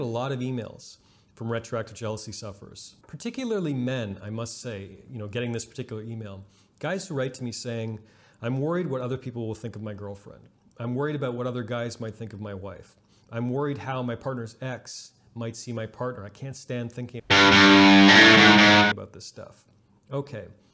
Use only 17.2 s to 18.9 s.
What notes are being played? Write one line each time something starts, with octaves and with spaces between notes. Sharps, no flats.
G2
G2
G#2
A2
G#2
G#2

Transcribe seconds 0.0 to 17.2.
lot of emails from retroactive jealousy sufferers, particularly men, I must say, you know, getting this particular email. Guys who write to me saying, I'm worried what other people will think of my girlfriend. I'm worried about what other guys might think of my wife. I'm worried how my partner's ex might see my partner. I can't stand thinking